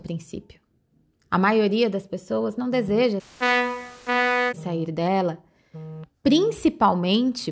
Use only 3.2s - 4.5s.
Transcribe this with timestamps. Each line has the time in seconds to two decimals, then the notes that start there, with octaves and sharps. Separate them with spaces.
3.42 B3
4.08 B3